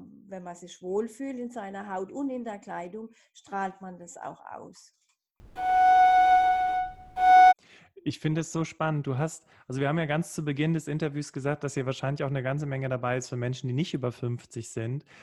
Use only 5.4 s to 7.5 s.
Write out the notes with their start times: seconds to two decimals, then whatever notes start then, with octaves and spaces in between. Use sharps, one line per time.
5.62 F#5
7.20 F#5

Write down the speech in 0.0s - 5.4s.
wenn man sich wohlfühlt in seiner Haut und in der Kleidung, strahlt man das auch aus.